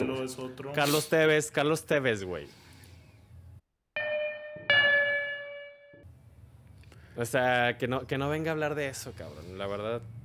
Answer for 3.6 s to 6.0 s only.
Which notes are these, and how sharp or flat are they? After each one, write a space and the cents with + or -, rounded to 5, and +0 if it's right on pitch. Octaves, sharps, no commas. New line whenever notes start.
D5 +45
D5 -45